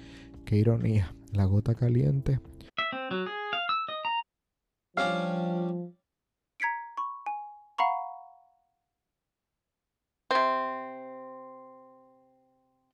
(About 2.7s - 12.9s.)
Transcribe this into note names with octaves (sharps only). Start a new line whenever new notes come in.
E5
C4
F#3
G#4
F5
E6
D#5
A#5
F3 G3 C#4 D4 F5
A#5 G#6 B6 C#7 D7
B5 C#6
G#5
F5 F#5 A#5 B5 C#6
C3 C4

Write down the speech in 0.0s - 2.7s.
Qué ironía, la gota caliente